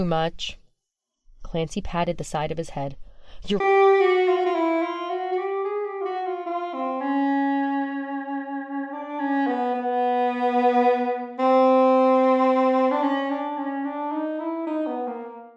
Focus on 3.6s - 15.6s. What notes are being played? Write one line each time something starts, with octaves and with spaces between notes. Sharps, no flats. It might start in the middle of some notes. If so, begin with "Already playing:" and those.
Already playing: G4
F#4
F4
F#4
F4
E4
F4
F#4
F#4
G4
G#4
G4
F4
F#4
F4
F4
C4
C#4
D4
C#4
B3
B3
C4
D4
C#4
D4
C#4
D4
D#4
E4
D#4
B3
A#3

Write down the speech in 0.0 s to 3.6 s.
much. Clancy patted the side of his head. You're